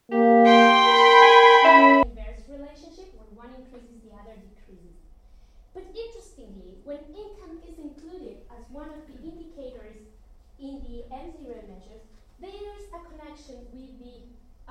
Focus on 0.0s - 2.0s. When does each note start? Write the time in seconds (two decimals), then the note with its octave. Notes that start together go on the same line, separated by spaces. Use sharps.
0.12 A#3 G4
0.46 G5 C6
0.87 A#4 B5
1.22 G#5
1.65 C#4 E5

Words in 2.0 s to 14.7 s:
inverse relationship. When one increases, the other decreases. But interestingly, when income is included as one of the indicators in the M0 measures, there is a connection with the